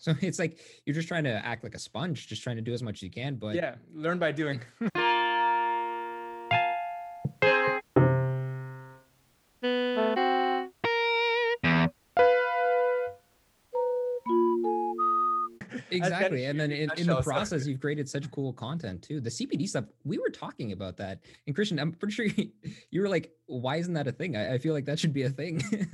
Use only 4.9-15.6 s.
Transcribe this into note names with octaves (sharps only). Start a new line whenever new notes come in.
A#3 F4
F5 G#5 A5
C4 G#4 C5
C3
B3
A3
C4 F#4
A#4
E2
B4 F5
B4 C5 A#5
A#3 F4 B5
A4 G#5
D#6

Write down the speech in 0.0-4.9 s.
So it's like you're just trying to act like a sponge, just trying to do as much as you can. But yeah, learn by doing.